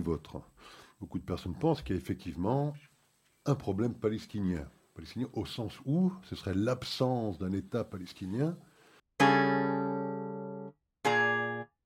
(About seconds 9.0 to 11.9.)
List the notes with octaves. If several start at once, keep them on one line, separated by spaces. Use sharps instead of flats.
C#3 G3 C#4 G#4 A4
A#2 G#4 D5 A#5